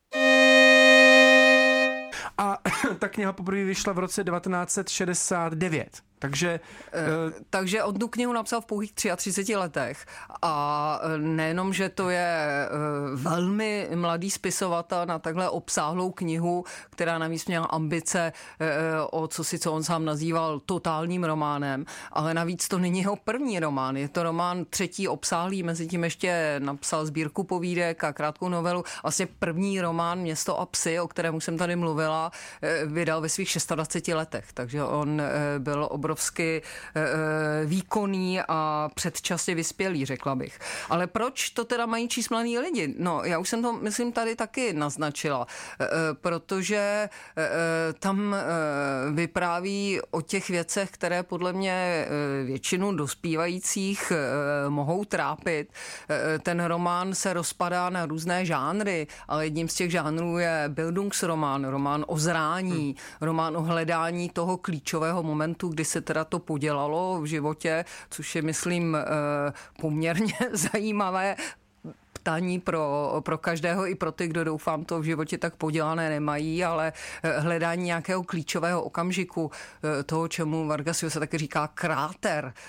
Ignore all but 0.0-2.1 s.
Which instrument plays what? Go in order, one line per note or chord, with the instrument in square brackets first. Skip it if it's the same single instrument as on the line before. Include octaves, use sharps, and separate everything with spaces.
[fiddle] C4 D#5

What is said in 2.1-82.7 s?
A ta kniha poprvé vyšla v roce 1969. Takže, uh, takže on tu knihu napsal v pouhých 33 letech. A eh, nejenom, že to je velmi mladý spisovatel na takhle obsáhlou knihu, která navíc měla ambice o co si, co on sám nazýval totálním románem, ale navíc to není jeho první román, je to román třetí obsáhlý, mezi tím ještě napsal sbírku povídek a krátkou novelu. Vlastně první román Město a psy, o kterém jsem tady mluvila, vydal ve svých 26 letech, takže on byl obrovský obrovsky eh, eh, výkonný a předčasně vyspělý, řekla bych. Ale proč to teda mají číst mladí lidi? No, já už jsem to, myslím, tady taky naznačila, eh, protože tam vypráví o těch věcech, které podle mě většinu dospívajících mohou trápit. Ten román se rozpadá na různé žánry, ale jedním z těch žánrů je Bildungsromán, román o zrání, hmm. román o hledání toho klíčového momentu, kdy se teda to podělalo v životě, což je, myslím, eh, poměrně zajímavé ptání pro, pro každého i pro ty, kdo doufám to v životě tak podělané nemají, ale eh, hledání nějakého klíčového okamžiku, eh, toho, čemu Vargasio se taky říká kráter,